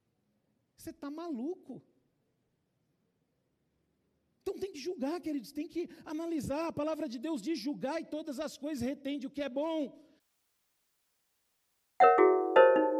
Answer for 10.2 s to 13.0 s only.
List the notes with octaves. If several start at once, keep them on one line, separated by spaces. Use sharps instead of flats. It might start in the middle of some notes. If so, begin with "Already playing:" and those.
A#4 C#5 E5 F#5
E4 F#4 G#4
G4 A#4 C5 C#5 D#5 A5
D#4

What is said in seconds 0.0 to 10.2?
Você está maluco. Então tem que julgar, queridos, tem que analisar. A palavra de Deus diz: julgar e todas as coisas retende o que é bom.